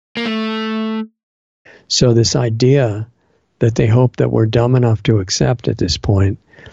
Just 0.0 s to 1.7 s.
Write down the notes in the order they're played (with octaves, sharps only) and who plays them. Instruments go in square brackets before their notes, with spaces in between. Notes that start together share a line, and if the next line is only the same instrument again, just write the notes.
[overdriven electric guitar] A#3
A3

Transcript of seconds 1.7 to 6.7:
So this idea that they hope that we're dumb enough to accept at this point